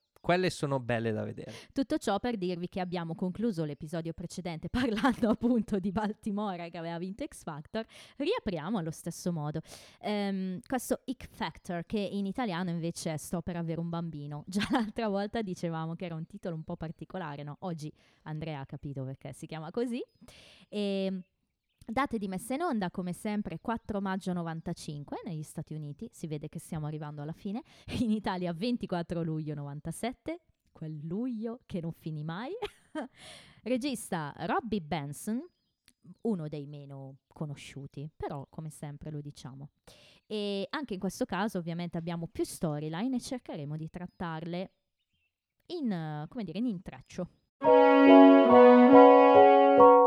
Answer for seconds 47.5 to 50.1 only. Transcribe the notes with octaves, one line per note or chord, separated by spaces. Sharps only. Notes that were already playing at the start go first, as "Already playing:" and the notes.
C#4 B4 D#5 A#5
F#4 A#4 E5 B5
B3 B4 D#5 F#5 A#5 C#6
C#4 B4 D#5 F#5 B5
G#4 C#5 F#5
B4 F#5 A#5 C#6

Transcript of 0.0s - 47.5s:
Quelle sono belle da vedere. Tutto ciò per dirvi che abbiamo concluso l'episodio precedente parlando appunto di Baltimora che aveva vinto X Factor. Riapriamo allo stesso modo. Ehm, questo X Factor, che in italiano invece è Sto per avere un bambino. Già l'altra volta dicevamo che era un titolo un po' particolare, no? Oggi Andrea ha capito perché si chiama così. E. Date di messa in onda, come sempre, 4 maggio 95 negli Stati Uniti, si vede che stiamo arrivando alla fine, in Italia 24 luglio 97, quel luglio che non finì mai. Regista Robbie Benson, uno dei meno conosciuti, però come sempre lo diciamo. E anche in questo caso ovviamente abbiamo più storyline e cercheremo di trattarle in, come dire, in intreccio.